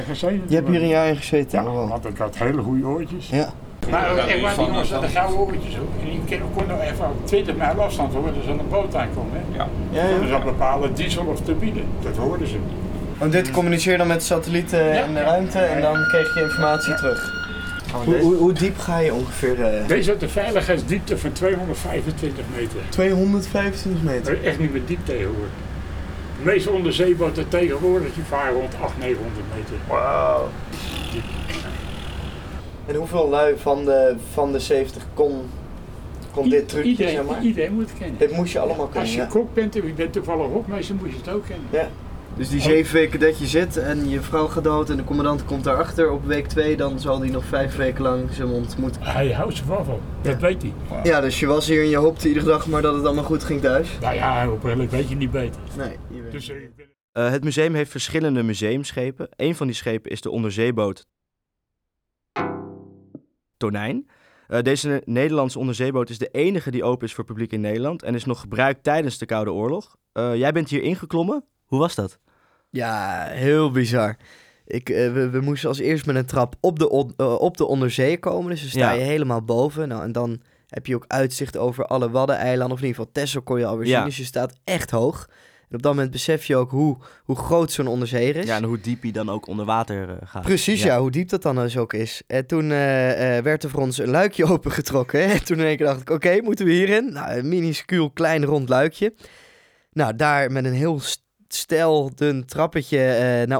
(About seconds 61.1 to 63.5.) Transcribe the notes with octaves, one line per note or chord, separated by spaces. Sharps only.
G2 C3 E3 F4 F#4 G#4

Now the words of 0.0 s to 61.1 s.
gezeten. Je hebt hier een jaar in gezeten? Ja, want ik had hele goede oortjes. Ja. Maar Ja, ik was van- die jongens de gouden oortjes ook. En die kon- nou even op 20 mijl afstand horen, dus aan een boot aankomen. Hè. Ja. Ja, Dus ja. dat bepaalde diesel of turbine, dat hoorden ze. Want dit communiceer dan met satellieten Ja. in de ruimte en dan kreeg je informatie terug. Hoe, hoe, hoe diep ga je ongeveer? eh? Deze had de veiligheidsdiepte van 225 meter. 225 meter. Dat is echt niet meer diep tegenwoordig. De meeste onderzeeboten tegenwoordig die varen rond 800, 900 meter. Wauw. En hoeveel lui van de, van de 70 kon, kon dit trucje, iedereen, zeg maar? Iedereen moet het kennen. Dit moest je allemaal kunnen, Als je ja. kok bent en je bent toevallig hopmeester, moet je het ook kennen. ja. Dus die zeven weken dat je zit en je vrouw gaat dood en de commandant komt daarachter op week 2, dan zal die nog vijf weken lang zijn mond moeten. Hij houdt ze wel van, dat weet hij. Ja, dus je was hier en je hoopte iedere dag maar dat het allemaal goed ging thuis. Nou ja, op een weet je niet beter. Nee. Dus eh, Eh, het museum heeft verschillende museumschepen. Een van die schepen is de onderzeeboot